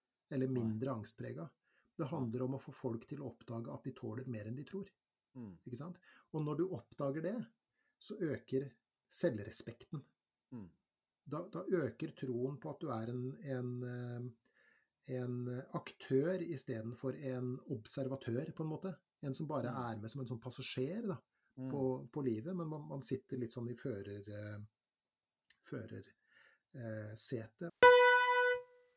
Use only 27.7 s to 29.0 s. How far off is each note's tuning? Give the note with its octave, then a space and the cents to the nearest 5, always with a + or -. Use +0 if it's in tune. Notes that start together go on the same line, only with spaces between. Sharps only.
B4 +0 B5 -20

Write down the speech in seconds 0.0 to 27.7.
eller mindre angstprega. Det handler om å få folk til å oppdage at de tåler mer enn de tror. Mm. Ikke sant? Og når du oppdager det, så øker selvrespekten. Mm. Da, da øker troen på at du er en, en, eh, en aktør istedenfor en observatør, på en måte. En som bare Mm. er med som en sånn passasjer da, Mm. på, på livet, men man, man sitter litt sånn i fører, uh, førersetet.